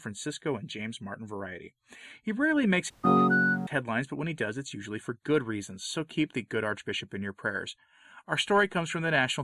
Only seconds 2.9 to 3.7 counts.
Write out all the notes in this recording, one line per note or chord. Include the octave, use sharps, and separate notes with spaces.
C#3 F#3 A#3 D#6
F#6